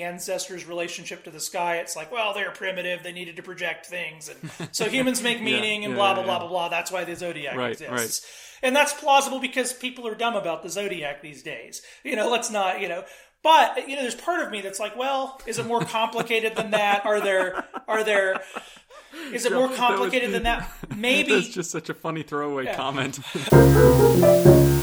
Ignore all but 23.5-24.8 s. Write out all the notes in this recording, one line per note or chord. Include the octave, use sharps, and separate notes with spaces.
C#2 A#4 C5
A4 B4
C3
G#4 A#4
F3
D5 E5
C#2 C#5 D#5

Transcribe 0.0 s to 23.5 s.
ancestors' relationship to the sky. It's like, well, they're primitive; they needed to project things, and so humans make meaning, and yeah, blah yeah, blah blah yeah. blah blah. That's why the zodiac Right, exists, and that's plausible because people are dumb about the zodiac these days. You know, let's not, you know. But you know, there's part of me that's like, well, is it more complicated than that? Are there are there is it more complicated than that? Maybe That's just such a funny throwaway comment.